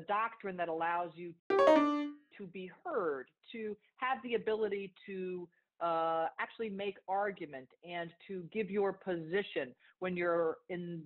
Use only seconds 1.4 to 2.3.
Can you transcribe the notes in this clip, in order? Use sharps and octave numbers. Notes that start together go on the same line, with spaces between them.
G4
C#5
D#4
D4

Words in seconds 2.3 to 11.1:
to be heard, to have the ability to uh, actually make argument and to give your position when you're in